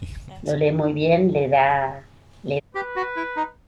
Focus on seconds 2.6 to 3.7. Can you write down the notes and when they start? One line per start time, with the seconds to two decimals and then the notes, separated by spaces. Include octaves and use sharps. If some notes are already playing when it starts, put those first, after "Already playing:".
2.75 G4 B4
2.96 F#4
3.16 E4
3.36 D#4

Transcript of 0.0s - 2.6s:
lo lee muy bien, le da, le